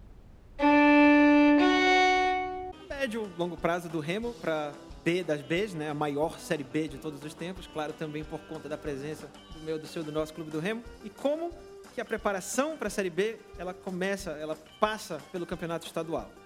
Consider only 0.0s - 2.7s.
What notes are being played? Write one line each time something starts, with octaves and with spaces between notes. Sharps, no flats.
D4
F#4